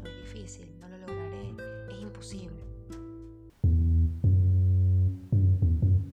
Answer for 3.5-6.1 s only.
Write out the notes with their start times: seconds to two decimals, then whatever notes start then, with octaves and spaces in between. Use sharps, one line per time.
3.64 E2
4.24 F#2
5.32 G2
5.43 F#2
5.62 E2
5.82 F#2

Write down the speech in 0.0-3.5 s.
muy difícil, no lo lograré, es imposible.